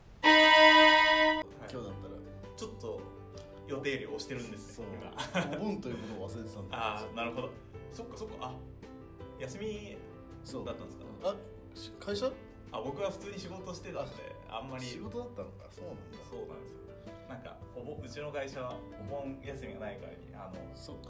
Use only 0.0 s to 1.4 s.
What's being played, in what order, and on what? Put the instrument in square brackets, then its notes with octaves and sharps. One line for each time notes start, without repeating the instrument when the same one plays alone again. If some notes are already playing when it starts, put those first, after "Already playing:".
[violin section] D#4 B5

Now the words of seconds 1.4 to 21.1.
今日だったら。ちょっと予定より押してるんですそう。お盆ということを忘れてたんだ ああなるほど。そっかそっか。あ休みそうだったんですか？あし会社？あ僕は普通に仕事してたんであんまり。仕事だったのか。そうなんだ。そうなんですよ。なんかお盆うちの会社はお盆休みがないからにあのそっか。